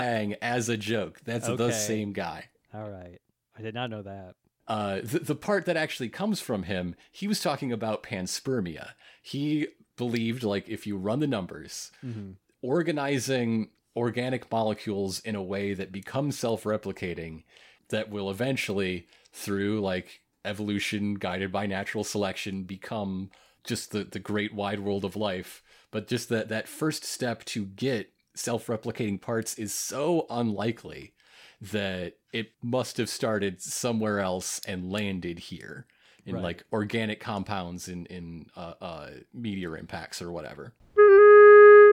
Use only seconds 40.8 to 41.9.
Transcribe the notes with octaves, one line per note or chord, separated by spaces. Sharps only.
G#4
G4
G#4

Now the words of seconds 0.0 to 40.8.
Bang as a joke. That's the same guy. All right. I did not know that. Uh, the, the part that actually comes from him, he was talking about panspermia. He believed, like, if you run the numbers, mm-hmm. organizing organic molecules in a way that becomes self replicating, that will eventually, through like evolution guided by natural selection, become just the, the great wide world of life. But just that, that first step to get self replicating parts is so unlikely that it must have started somewhere else and landed here in Right. like organic compounds in in uh, uh, meteor impacts or whatever.